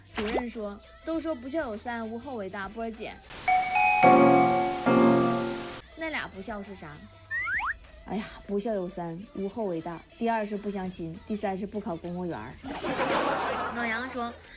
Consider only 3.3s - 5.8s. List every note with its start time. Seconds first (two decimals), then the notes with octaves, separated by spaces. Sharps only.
3.48 F#5
3.75 G#5
4.03 C3 F3 A#3 C#4 F#5
4.86 C3 F3 A#3 C#4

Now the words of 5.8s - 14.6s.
那俩不孝是啥？哎呀，不孝有三，无后为大。第二是不相亲，第三是不考公务员。”老杨说